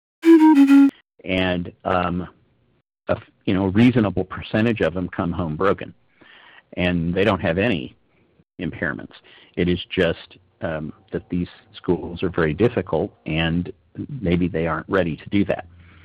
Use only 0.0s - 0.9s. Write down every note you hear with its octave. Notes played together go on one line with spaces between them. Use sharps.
E4
D#4
C#4
C#4